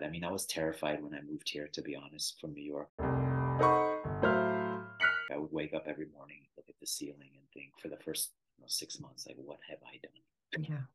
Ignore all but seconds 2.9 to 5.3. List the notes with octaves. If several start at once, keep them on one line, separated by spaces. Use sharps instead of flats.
F1 C2
D#4 A4 C5 F#5 B5 C#6
G1
A2 F#3 C5 E5 F5 F6
F6 F#6 B6 C#7 F#7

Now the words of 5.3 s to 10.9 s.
I would wake up every morning look at the ceiling and think for the first you know, six months like what have i done?